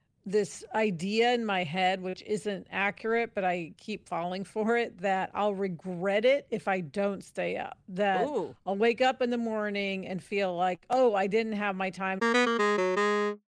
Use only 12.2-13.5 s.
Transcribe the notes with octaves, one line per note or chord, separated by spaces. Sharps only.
A#3
B3
A#3
G#3
F#3
G#3